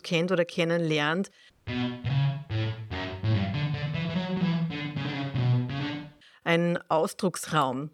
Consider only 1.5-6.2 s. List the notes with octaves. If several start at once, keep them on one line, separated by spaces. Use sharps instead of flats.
B2
B2
C#3
A2
F#2
A2
G2
D3
D3
E3
E3
F#3
F#3
E3
D3
C#3
D3
C#3
C#3
B2
C#3
D3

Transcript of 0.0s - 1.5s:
kennt oder kennenlernt,